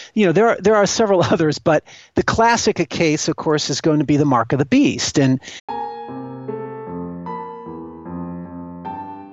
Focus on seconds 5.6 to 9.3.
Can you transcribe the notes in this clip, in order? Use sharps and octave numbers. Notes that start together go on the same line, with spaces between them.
A#3 G#5 A#5
C3
A3
F2
A#3 A5 B5
E2
F2
F2
G2 G5 A5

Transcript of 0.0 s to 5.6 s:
you know, there are there are several others, but the classic case, of course, is going to be the mark of the beast. And